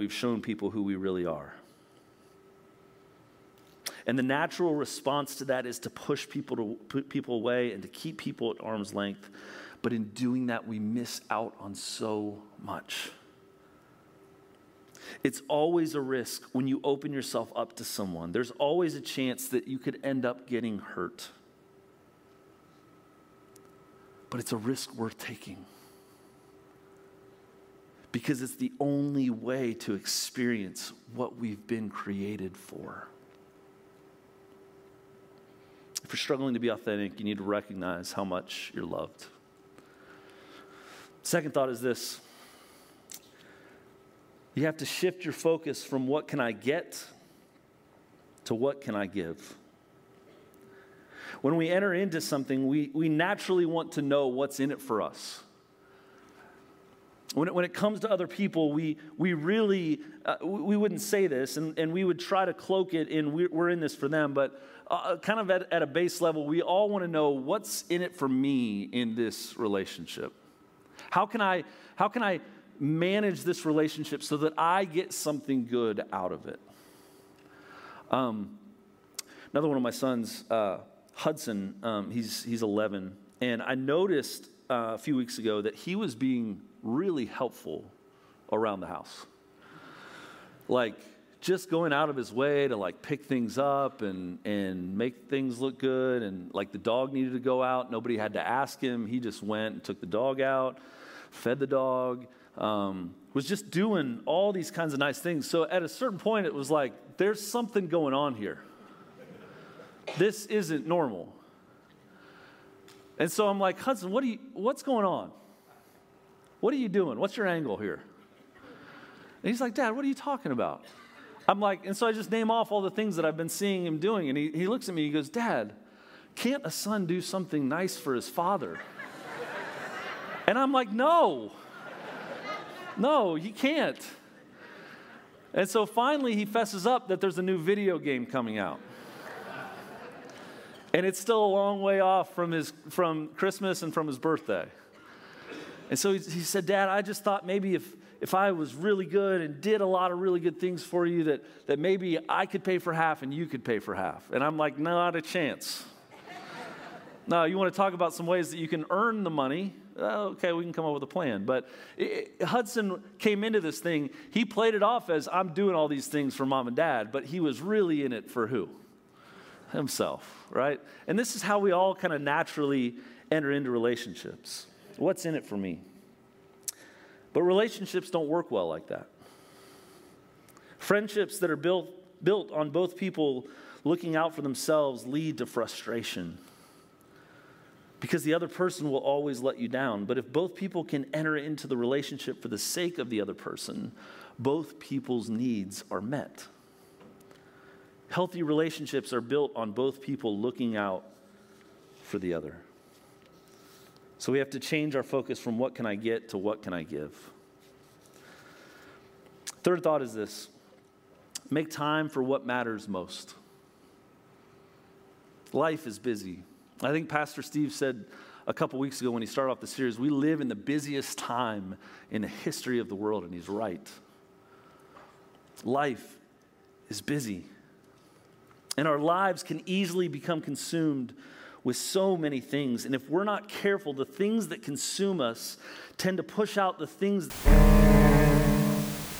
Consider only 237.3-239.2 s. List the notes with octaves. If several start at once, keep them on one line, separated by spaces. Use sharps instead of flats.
D1 D3 D#3 G#3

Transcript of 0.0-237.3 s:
we've shown people who we really are. And the natural response to that is to push people, to, put people away and to keep people at arm's length. But in doing that, we miss out on so much. It's always a risk when you open yourself up to someone. There's always a chance that you could end up getting hurt. But it's a risk worth taking because it's the only way to experience what we've been created for. If you're struggling to be authentic, you need to recognize how much you're loved. Second thought is this you have to shift your focus from what can I get to what can I give. When we enter into something, we, we naturally want to know what's in it for us. When it, when it comes to other people, we, we really, uh, we wouldn't say this, and, and we would try to cloak it in we're, we're in this for them, but uh, kind of at, at a base level, we all want to know what's in it for me in this relationship. How can I, how can I manage this relationship so that I get something good out of it? Um, another one of my sons, uh, Hudson, um, he's, he's 11, and I noticed uh, a few weeks ago that he was being really helpful around the house. Like, just going out of his way to like pick things up and, and make things look good. And like the dog needed to go out. Nobody had to ask him. He just went and took the dog out, fed the dog, um, was just doing all these kinds of nice things. So at a certain point, it was like, there's something going on here. This isn't normal. And so I'm like, Hudson, what you, what's going on? What are you doing? What's your angle here? And he's like, Dad, what are you talking about? I'm like, and so I just name off all the things that I've been seeing him doing. And he, he looks at me, he goes, Dad, can't a son do something nice for his father? and I'm like, no, no, he can't. And so finally he fesses up that there's a new video game coming out. And it's still a long way off from, his, from Christmas and from his birthday. And so he, he said, Dad, I just thought maybe if, if I was really good and did a lot of really good things for you, that, that maybe I could pay for half and you could pay for half. And I'm like, not a chance. now, you want to talk about some ways that you can earn the money? Uh, okay, we can come up with a plan. But it, Hudson came into this thing, he played it off as I'm doing all these things for mom and dad, but he was really in it for who? Himself, right? And this is how we all kind of naturally enter into relationships. What's in it for me? But relationships don't work well like that. Friendships that are built, built on both people looking out for themselves lead to frustration because the other person will always let you down. But if both people can enter into the relationship for the sake of the other person, both people's needs are met. Healthy relationships are built on both people looking out for the other. So we have to change our focus from what can I get to what can I give. Third thought is this make time for what matters most. Life is busy. I think Pastor Steve said a couple weeks ago when he started off the series, we live in the busiest time in the history of the world, and he's right. Life is busy. And our lives can easily become consumed with so many things. And if we're not careful, the things that consume us tend to push out the things